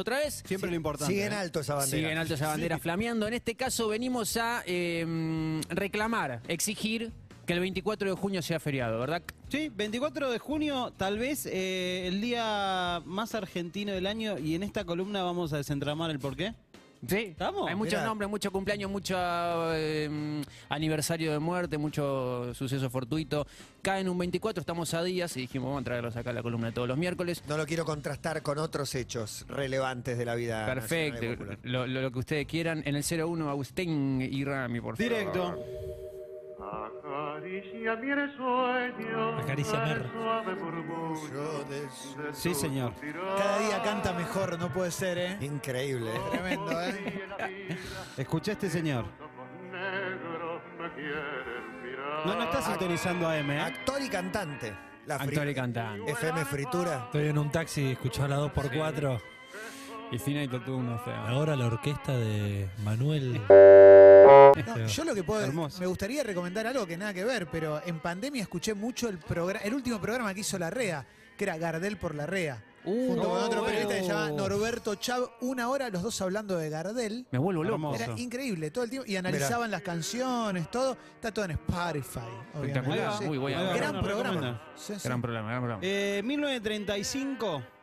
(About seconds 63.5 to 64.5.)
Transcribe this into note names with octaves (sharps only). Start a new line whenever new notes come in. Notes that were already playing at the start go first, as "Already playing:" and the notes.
Already playing: G2
C#3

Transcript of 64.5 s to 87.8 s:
No, yo lo que puedo Hermoso. me gustaría recomendar algo que nada que ver, pero en pandemia escuché mucho el programa, el último programa que hizo la REA, que era Gardel por la REA. Uh, junto con otro bueno. periodista que se llama Norberto Chav, una hora los dos hablando de Gardel. Me vuelvo loco. Hermoso. Era increíble todo el tiempo y analizaban las canciones, todo. Está todo en Spotify. Espectacular. Sí. Uy, voy a Gran programa. recomienda. Sí, sí. Gran problema, gran problema. Eh, 1935,